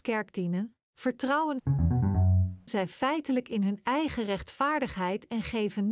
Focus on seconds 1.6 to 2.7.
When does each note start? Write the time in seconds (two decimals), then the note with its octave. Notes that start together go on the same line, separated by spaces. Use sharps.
1.67 C#3
1.79 E2
1.91 B2
2.03 G2
2.14 F#2